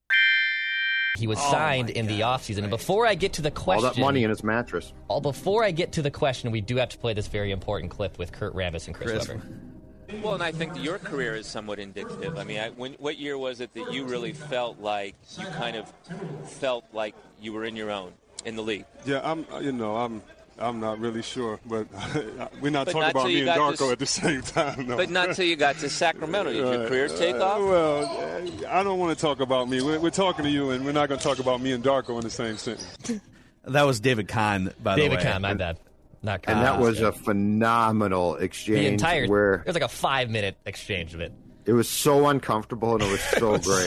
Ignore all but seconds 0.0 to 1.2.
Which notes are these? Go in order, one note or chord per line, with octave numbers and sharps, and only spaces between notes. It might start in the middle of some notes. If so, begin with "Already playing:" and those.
G6 A6 A#6 C7 D7 G7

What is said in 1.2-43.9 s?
he was signed in the offseason. And before I get to the question. All that money in his mattress. all- before I get to the question, we do have to play this very important clip with Kurt Rambis and Chris, Chris. Webber. Well, and I think that your career is somewhat indicative. I mean, I, when, what year was it that you really felt like you kind of felt like you were in your own in the league? Yeah, I'm. You know, I'm. I'm not really sure, but we're not But talking not about me and Darko this- at the same time. No. But not until you got to Sacramento. Did your Right. careers take Uh, off? Well, uh, I don't want to talk about me. We're, we're talking to you, and we're not going to talk about me and Darko in the same sentence. That was David Kahn, by David the way. David Kahn, my bad. Not Kahn. And that was yeah. a phenomenal exchange the entire. where It was like a five minute exchange of it. it was so uncomfortable and it was so great.